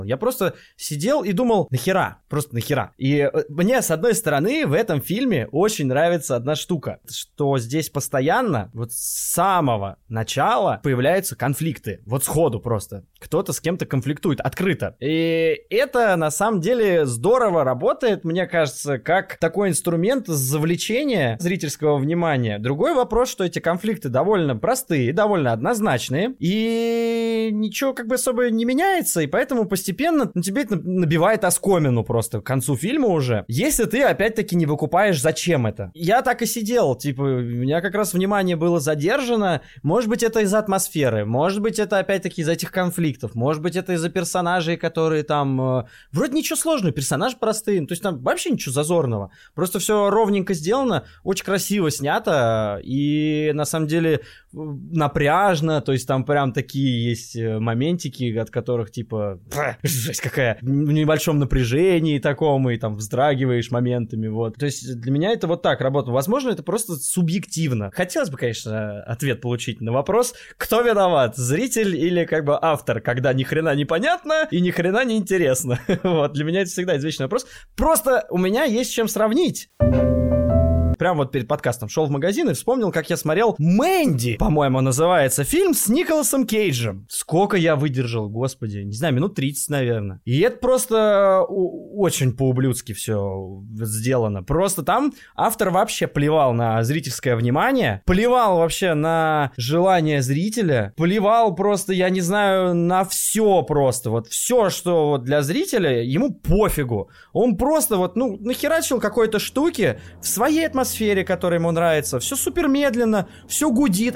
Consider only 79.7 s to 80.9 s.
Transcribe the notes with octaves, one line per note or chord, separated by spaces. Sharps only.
E1 E2 C3 D5
C5
D5
D5
E1 E2 C3 E5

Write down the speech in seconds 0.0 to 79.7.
Я просто сидел и думал, нахера? Просто нахера? И э, мне, с одной стороны, в этом фильме очень нравится одна штука, что здесь постоянно, вот с самого начала появляются конфликты. Вот сходу просто. Кто-то с кем-то конфликтует открыто. И это на самом деле здорово работает, мне кажется, как такой инструмент завлечения зрительского внимания. Другой вопрос, что эти конфликты довольно простые, довольно однозначные, и ничего как бы особо не меняется, и поэтому постепенно ну, тебе это набивает оскомину просто к концу фильма уже. Если ты опять-таки не выкупаешь, зачем это. Я так и сидел, типа, у меня как раз внимание было задержано, может быть это из-за атмосферы, может быть это опять-таки из-за этих конфликтов, может быть это из-за персонажей, которые там... э, Вроде ничего сложного, персонаж простые, ну, то есть там вообще ничего зазорного. Просто все ровненько сделано, очень красиво снято, и на самом деле э, напряжно, то есть там прям такие есть э, моментики, от которых типа «Пф, жесть какая, в небольшом напряжении таком, и там вздрагиваешь моментами, вот. То есть для меня это вот так работало. Возможно, это просто субъективно. Хотелось бы, конечно, ответ получить на вопрос, кто виноват, зритель или как бы автор, когда ни хрена не понятно и ни хрена не интересно. Вот, для меня это всегда извечный вопрос. Просто у меня есть чем сравнить.